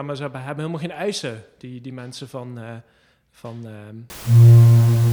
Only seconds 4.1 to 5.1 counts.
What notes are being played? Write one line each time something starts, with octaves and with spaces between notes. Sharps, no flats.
A#2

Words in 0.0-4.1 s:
ja, maar ze hebben, hebben helemaal geen eisen, die, die mensen van... eh, van ehm,